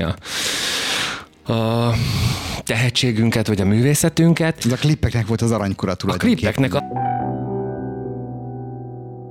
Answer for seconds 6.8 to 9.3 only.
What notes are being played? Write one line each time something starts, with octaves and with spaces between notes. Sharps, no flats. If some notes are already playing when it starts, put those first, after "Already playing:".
Already playing: C2 F#5
B2
G5
F#5
C2
G3
C2
B2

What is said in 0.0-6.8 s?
a, a tehetségünket, vagy a művészetünket. Ez a klippeknek volt az aranykora A klippeknek nem?